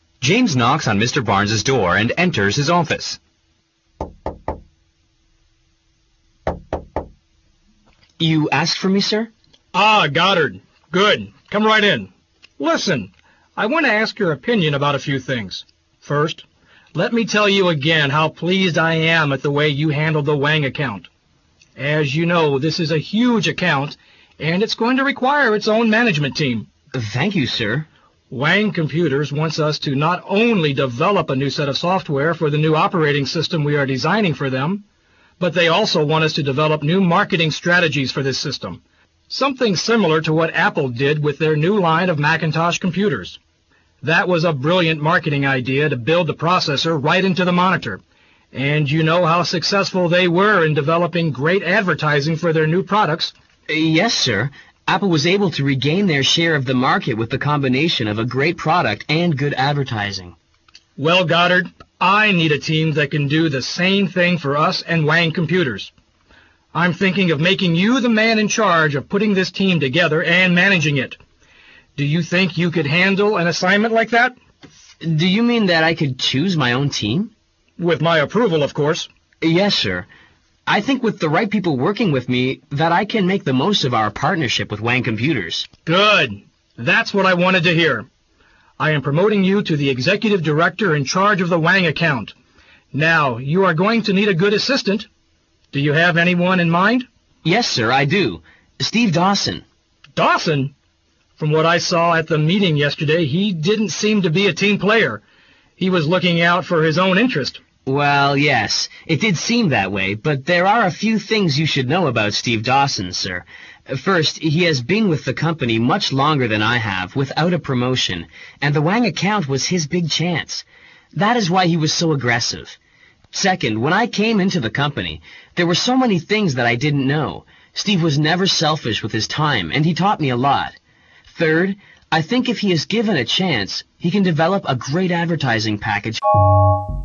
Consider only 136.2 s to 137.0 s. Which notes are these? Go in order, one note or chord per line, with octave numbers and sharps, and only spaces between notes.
D#5 G#5 C#6
G2
F#1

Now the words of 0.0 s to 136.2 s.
James knocks on Mr. Barnes' door and enters his office. You asked for me, sir? Ah, Goddard. Good. Come right in. Listen, I want to ask your opinion about a few things. First, let me tell you again how pleased I am at the way you handled the Wang account. As you know, this is a huge account, and it's going to require its own management team. Thank you, sir. Wang Computers wants us to not only develop a new set of software for the new operating system we are designing for them, but they also want us to develop new marketing strategies for this system. Something similar to what Apple did with their new line of Macintosh computers. That was a brilliant marketing idea to build the processor right into the monitor. And you know how successful they were in developing great advertising for their new products. Uh, yes, sir. Apple was able to regain their share of the market with the combination of a great product and good advertising. Well, Goddard, I need a team that can do the same thing for us and Wang Computers. I'm thinking of making you the man in charge of putting this team together and managing it. Do you think you could handle an assignment like that? Do you mean that I could choose my own team? With my approval, of course. Yes, sir. I think with the right people working with me that I can make the most of our partnership with Wang Computers. Good. That's what I wanted to hear. I am promoting you to the executive director in charge of the Wang account. Now, you are going to need a good assistant. Do you have anyone in mind? Yes, sir, I do. Steve Dawson. Dawson? From what I saw at the meeting yesterday, he didn't seem to be a team player. He was looking out for his own interest. Well, yes, it did seem that way, but there are a few things you should know about Steve Dawson, sir. First, he has been with the company much longer than I have, without a promotion, and the Wang account was his big chance. That is why he was so aggressive. Second, when I came into the company, there were so many things that I didn't know. Steve was never selfish with his time, and he taught me a lot. Third, I think if he is given a chance, he can develop a great advertising package